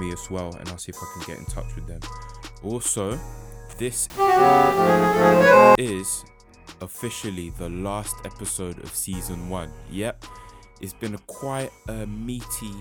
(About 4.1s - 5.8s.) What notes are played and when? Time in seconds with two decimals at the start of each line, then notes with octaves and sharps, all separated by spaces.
4.18 G4
4.27 F#4
4.36 C#3 F#3 B3 G4
4.74 G#2 F3 A3 G4
4.86 G#4
4.99 G#4
5.12 G#2 F3 A3 A4
5.21 G#4
5.30 C5
5.40 C#5
5.45 B4
5.49 B2 G#3 C5